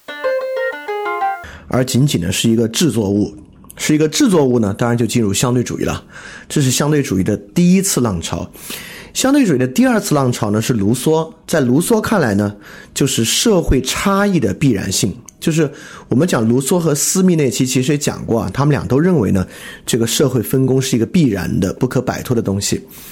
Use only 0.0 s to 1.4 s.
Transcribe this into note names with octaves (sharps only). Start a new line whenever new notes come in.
D4
C5
C5
A#4
D4
G#4
F4
G4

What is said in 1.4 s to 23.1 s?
而仅仅呢是一个制作物。是一个制作物呢，当然就进入相对主义了。这是相对主义的第一次浪潮。相对主义的第二次浪潮呢，是卢梭。在卢梭看来呢，就是社会差异的必然性。就是我们讲卢梭和斯密那期其实也讲过啊，他们俩都认为呢，这个社会分工是一个必然的、不可摆脱的东西。